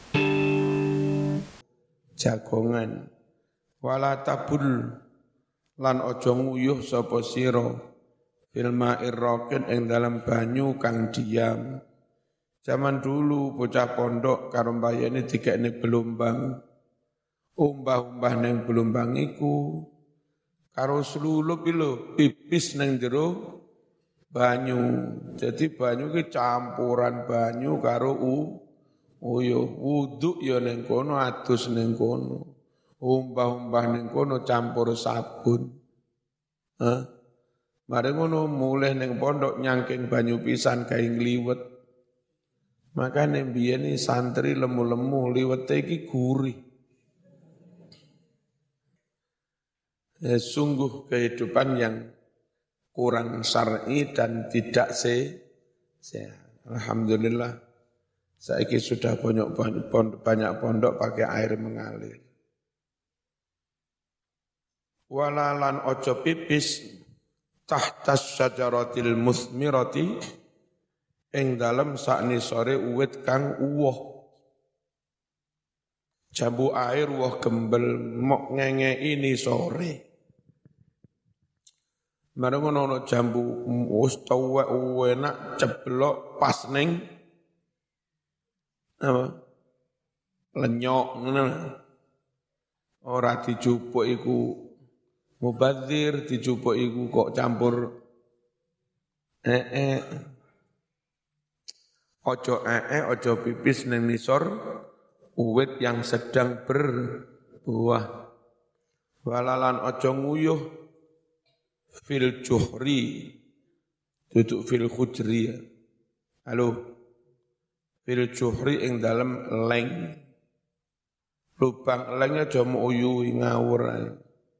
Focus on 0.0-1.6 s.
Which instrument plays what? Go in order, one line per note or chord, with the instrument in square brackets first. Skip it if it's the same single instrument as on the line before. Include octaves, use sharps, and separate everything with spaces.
[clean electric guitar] D3 G3 A4